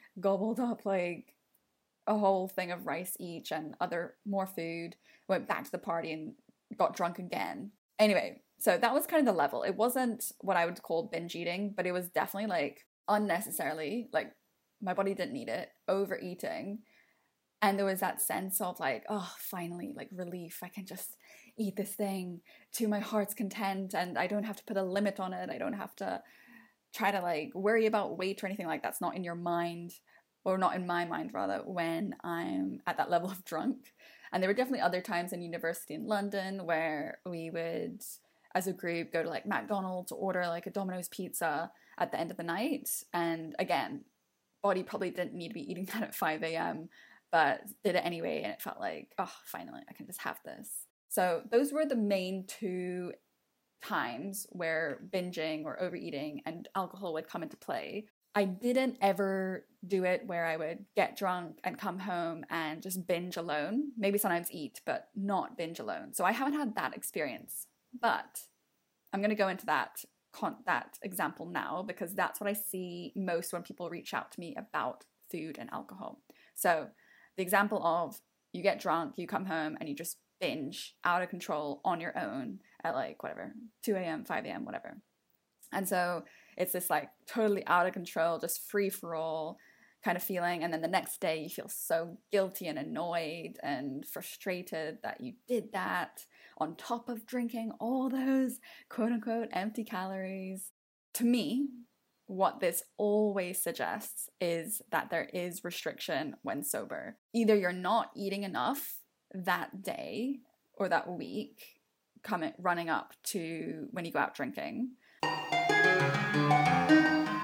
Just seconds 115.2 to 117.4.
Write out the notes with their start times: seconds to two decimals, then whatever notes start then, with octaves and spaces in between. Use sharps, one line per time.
115.23 A#5
115.52 F5
115.69 G#4
115.84 F#3
116.00 C#3
116.14 G#3
116.34 D3
116.51 F#5
116.65 F2
116.89 D#4
117.05 A#5
117.26 G#3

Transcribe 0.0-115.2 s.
gobbled up like a whole thing of rice each and other more food, went back to the party and got drunk again. Anyway, so that was kind of the level. It wasn't what I would call binge eating, but it was definitely like unnecessarily, like my body didn't need it, overeating and there was that sense of like oh finally like relief. I can just eat this thing to my heart's content and i don't have to put a limit on it. I don't have to try to like worry about weight or anything like that's not in your mind or not in my mind rather when i'm at that level of drunk. And there were definitely other times in university in london where we would as a group go to like mcdonald's order like a domino's pizza at the end of the night. And again body probably didn't need to be eating that at 5 a.m but did it anyway and it felt like, oh, finally, I can just have this. So those were the main two times where binging or overeating and alcohol would come into play. I didn't ever do it where I would get drunk and come home and just binge alone. Maybe sometimes eat, but not binge alone. So I haven't had that experience. But I'm going to go into that con- that example now because that's what I see most when people reach out to me about food and alcohol. So the example of you get drunk, you come home and you just binge out of control on your own at like whatever 2 a.m., 5 a.m., whatever. And so it's this like totally out of control, just free for all kind of feeling. And then the next day you feel so guilty and annoyed and frustrated that you did that on top of drinking all those quote unquote empty calories. To me, what this always suggests is that there is restriction when sober. Either you're not eating enough that day or that week coming running up to when you go out drinking